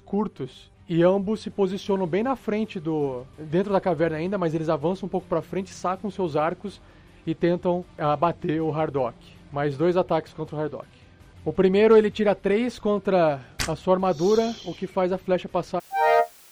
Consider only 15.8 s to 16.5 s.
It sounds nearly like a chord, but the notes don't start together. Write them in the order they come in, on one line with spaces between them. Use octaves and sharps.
G5 A#4 D#5 F5